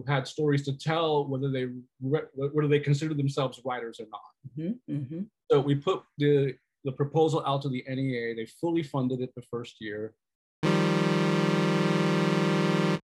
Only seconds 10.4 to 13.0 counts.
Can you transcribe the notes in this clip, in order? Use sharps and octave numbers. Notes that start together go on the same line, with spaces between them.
D#3 F3 G3